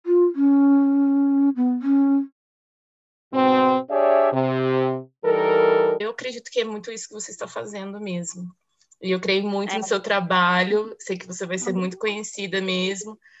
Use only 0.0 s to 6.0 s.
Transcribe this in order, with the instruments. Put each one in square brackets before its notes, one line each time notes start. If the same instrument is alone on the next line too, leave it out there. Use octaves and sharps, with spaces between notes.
[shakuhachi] F4
C#4
B3
C#4
[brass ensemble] G#2 B2 C4
D4 G4 G#4 C#5 D5 E5
C3
E3 G3 D#4 A4 A#4